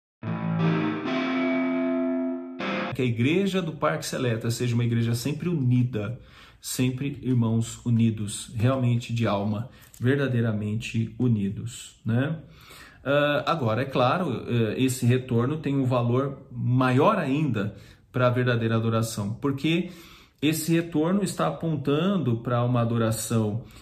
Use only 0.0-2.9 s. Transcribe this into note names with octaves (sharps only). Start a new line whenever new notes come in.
A2 E3
A3 D#4 G4
C4 F4 E5
G3 A#3 E4 F4 C5 D5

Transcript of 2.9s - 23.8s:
Que a igreja do Parque Seleta seja uma igreja sempre unida, sempre irmãos unidos, realmente de alma, verdadeiramente unidos, né? Uh, agora, é claro, uh, esse retorno tem um valor maior ainda para a verdadeira adoração, porque esse retorno está apontando para uma adoração